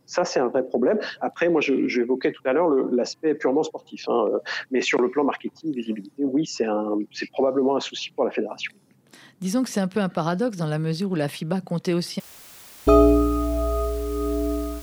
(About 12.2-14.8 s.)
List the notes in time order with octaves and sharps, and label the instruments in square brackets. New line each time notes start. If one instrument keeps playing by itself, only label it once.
[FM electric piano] A#1 D4 G#4 E5 D#6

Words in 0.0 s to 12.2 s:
Ça, c'est un vrai problème. Après, moi, je, je tout à l'heure l'aspect purement sportif, hein, mais sur le plan marketing, visibilité, oui, c'est probablement un souci pour la fédération. Disons que c'est un peu un paradoxe dans la mesure où la FIBA comptait aussi